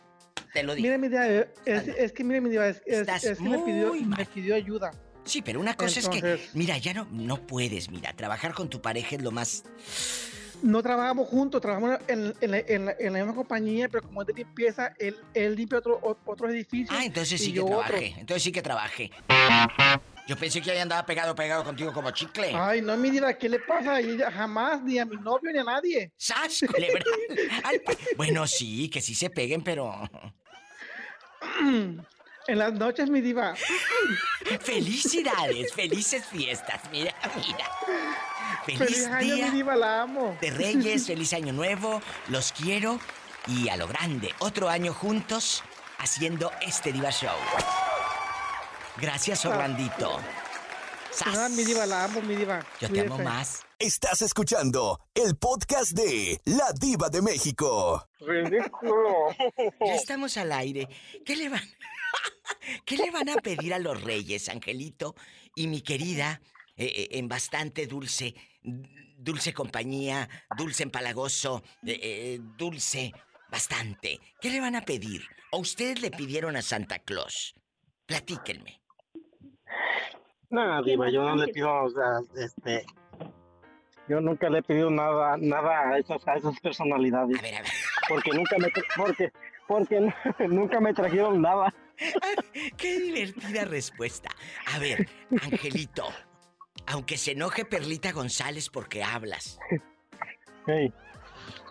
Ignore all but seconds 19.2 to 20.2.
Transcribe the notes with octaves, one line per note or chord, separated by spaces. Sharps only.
C3
A#2
C#3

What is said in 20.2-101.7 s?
Yo pensé que ahí andaba pegado, pegado contigo como chicle. Ay, no, mi diva, ¿qué le pasa? Ella jamás, ni a mi novio, ni a nadie. ¡Sas, culebra! Ay, pa- bueno, sí, que sí se peguen, pero... En las noches, mi diva. ¡Felicidades! ¡Felices fiestas! Mira, mira. ¡Feliz, Feliz año, día mi diva, la amo. de Reyes! ¡Feliz año nuevo! Los quiero. Y a lo grande, otro año juntos haciendo este Diva Show. Gracias, Orlandito. ¡Sas! Ah, mi diva, la amo, mi diva. Yo te amo más. Estás escuchando el podcast de La Diva de México. Ridículo. Ya estamos al aire. ¿Qué le van? ¿Qué le van a pedir a los reyes, Angelito? Y mi querida, eh, eh, en bastante dulce, dulce compañía, dulce empalagoso, eh, eh, dulce, bastante. ¿Qué le van a pedir? ¿O ustedes le pidieron a Santa Claus? Platíquenme. Nada, Diva, yo no le pido, o sea, este. Yo nunca le he pedido nada, nada a esas, a esas personalidades. A ver, a ver. Porque nunca me, porque, porque nunca me trajeron nada. Qué divertida respuesta. A ver, Angelito, aunque se enoje Perlita González porque hablas, Hey,